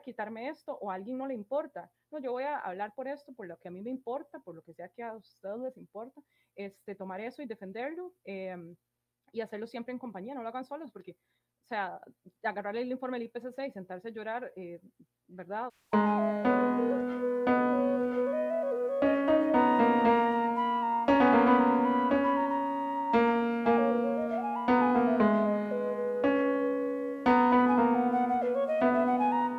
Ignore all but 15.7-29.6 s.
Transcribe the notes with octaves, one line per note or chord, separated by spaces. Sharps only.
G#3 A#5
G#5
E5
D#5
B3 C#5
B4
A#4
C#5
B4
B4
B3 D#5
C#5
B4
B4
C#5
D#5
E5
C#5
A#4
B4
C#5
C#4 D#5
D#4 D#5
D#5
B3 A#5
A#3
A#3
B5
A#5
C#4 A#5
B3 G#5
A#3 A#5
B3 B5
A#5
B5
C#4
B5
A#5
A#5
A#3
A#3 G#5
C#5
B4
C#5
D#5
E5
F#5
G#5
B5
B3 A#5
G#5
A#3 F#5
E5
G#3 E5
D#5
B4
B4
C#4
B3 A#5
B3 B5
G#5
A#3 A#5
F#5
F#5
F#5
B4
C#5
D#5
B3 E5
E5
F#5
G#5
A#5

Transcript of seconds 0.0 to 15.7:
quitarme esto o a alguien no le importa. No, yo voy a hablar por esto, por lo que a mí me importa, por lo que sea que a ustedes les importa, este, tomar eso y defenderlo eh, y hacerlo siempre en compañía, no lo hagan solos, porque, o sea, agarrarle el informe del IPCC y sentarse a llorar, eh, ¿verdad?